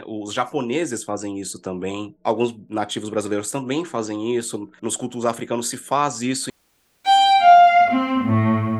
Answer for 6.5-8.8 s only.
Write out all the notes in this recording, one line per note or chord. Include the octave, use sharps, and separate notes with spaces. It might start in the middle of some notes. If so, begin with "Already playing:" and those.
G5
F5
C4
A2